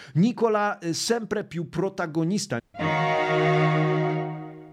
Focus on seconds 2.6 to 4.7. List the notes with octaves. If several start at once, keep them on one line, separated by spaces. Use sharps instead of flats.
D#3 D#4 F#4 C#5 F5